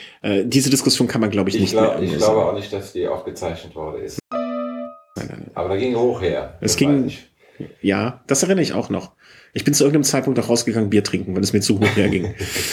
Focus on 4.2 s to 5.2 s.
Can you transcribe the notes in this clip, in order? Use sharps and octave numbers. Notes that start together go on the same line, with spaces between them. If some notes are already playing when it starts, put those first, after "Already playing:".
B3 D5 E5 D#6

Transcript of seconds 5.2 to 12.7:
Nein, nein, nein. Aber da ging hoch her. Es ging. Ja, das erinnere ich auch noch. Ich bin zu irgendeinem Zeitpunkt auch rausgegangen, Bier trinken, weil es mir zu hoch herging.